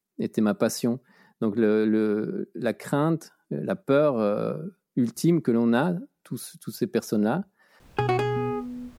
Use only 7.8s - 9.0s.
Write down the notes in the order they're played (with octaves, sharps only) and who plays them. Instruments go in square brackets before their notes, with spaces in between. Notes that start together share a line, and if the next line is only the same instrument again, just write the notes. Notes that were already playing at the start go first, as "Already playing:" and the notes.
[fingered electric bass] B2 [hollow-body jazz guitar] G#4
[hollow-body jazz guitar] F#4
G#4
[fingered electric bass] B3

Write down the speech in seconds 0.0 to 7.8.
était ma passion. Donc, la crainte, la peur ultime que l'on a, tous, tous ces personnes-là,